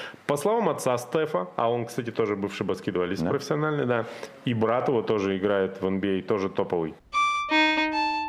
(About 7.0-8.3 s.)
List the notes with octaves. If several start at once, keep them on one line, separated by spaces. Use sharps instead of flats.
D6
D#4
A5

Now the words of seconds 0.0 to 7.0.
По словам отца Стефа, а он, кстати, тоже бывший баскетболист Да. профессиональный, да, и брат его тоже играет в NBA, тоже топовый.